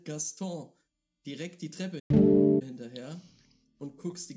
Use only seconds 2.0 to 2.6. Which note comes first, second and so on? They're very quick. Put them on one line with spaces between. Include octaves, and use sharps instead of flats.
D3 A3 G3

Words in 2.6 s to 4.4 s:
hinterher und guckst die